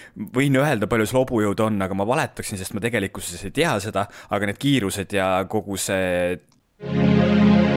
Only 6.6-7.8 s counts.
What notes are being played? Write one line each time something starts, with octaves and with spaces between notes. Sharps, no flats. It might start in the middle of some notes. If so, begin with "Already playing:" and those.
F2 C#3 F3 G#3